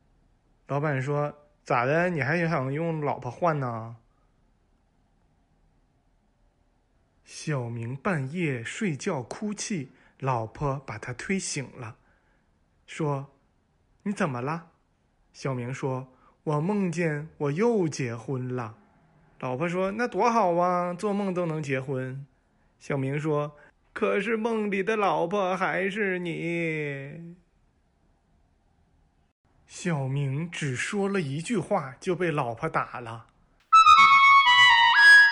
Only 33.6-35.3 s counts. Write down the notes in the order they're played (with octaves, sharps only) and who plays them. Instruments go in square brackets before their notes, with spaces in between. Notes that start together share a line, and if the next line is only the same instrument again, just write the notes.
[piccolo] E6
D#6
C#6
C#6
C#6
B5
A#5
G#6